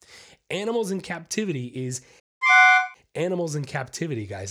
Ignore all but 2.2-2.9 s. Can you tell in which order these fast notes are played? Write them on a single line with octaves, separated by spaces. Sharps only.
C6 D6 F#5